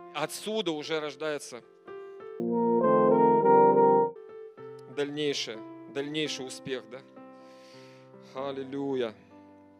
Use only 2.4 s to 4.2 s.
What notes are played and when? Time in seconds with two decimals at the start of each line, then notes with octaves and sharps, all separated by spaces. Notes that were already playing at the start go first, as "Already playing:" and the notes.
Already playing: A#2 F3 A#3
2.51 A#4
2.81 F2 D#3 A3 C4 C5
3.12 A#4
3.42 F2 D3 G3 C4 A#4
3.72 A#4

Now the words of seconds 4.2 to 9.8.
дальнейшее, дальнейший успех. Да? Аллилуйя.